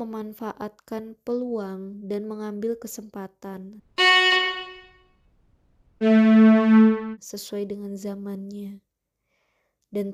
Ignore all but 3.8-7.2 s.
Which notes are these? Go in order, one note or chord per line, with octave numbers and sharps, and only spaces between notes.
F#4
A3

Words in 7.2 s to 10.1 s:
sesuai dengan zamannya. Dan